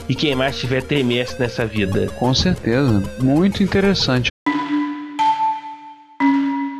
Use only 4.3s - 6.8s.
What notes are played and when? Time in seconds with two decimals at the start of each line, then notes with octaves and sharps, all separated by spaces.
4.46 D4
5.19 A5
6.20 C#4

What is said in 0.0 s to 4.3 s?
E quem mais tiver TMS nessa vida. Com certeza. Muito interessante.